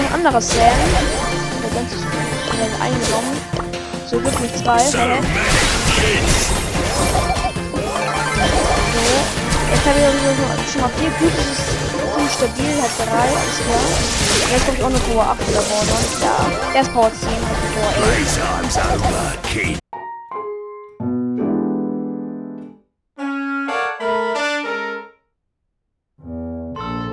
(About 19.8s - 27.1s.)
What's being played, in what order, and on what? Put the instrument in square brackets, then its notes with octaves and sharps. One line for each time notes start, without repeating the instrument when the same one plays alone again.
[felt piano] A#5
G#4 C6
B2
E3 G#3 B3 D4 G4 A4
[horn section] C#4
A4 A#4 C#5 D5 F5 F#5
A3 A#4 B5
D4
G#3 C#4 A4 A#4
[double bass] E2
[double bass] A#1 [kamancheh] A4 [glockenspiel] C6 E6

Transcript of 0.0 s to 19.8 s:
ein anderer Sam. Der ganz eingenommen. So gut nicht zwei. So Jetzt habe ich schon mal vier gut, das ist ziemlich stabil, hat drei, alles klar. Jetzt ich auch eine Power 8 oder Power 9. Ja, erst Power 10, hat Power 11.